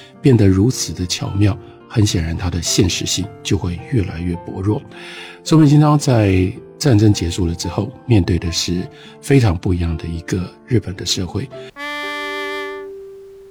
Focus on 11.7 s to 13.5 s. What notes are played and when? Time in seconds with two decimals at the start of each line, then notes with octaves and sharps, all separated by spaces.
11.78 D4
12.03 G4